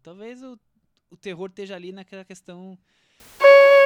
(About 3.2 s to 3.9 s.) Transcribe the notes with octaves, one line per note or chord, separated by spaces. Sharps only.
C#5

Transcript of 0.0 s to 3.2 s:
Talvez o, o terror esteja ali naquela questão